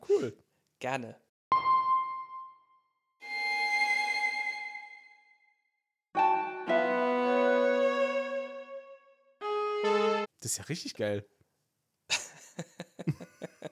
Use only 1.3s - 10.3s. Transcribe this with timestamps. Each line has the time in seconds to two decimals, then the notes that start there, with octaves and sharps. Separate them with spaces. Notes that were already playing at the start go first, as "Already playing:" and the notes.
1.52 C6
3.27 G#5 C7
6.15 F#4 G5 A5
6.68 B3 F4 E5
7.23 C#5
9.42 G#4
9.84 G#3 A4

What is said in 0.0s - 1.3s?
cool. Gerne.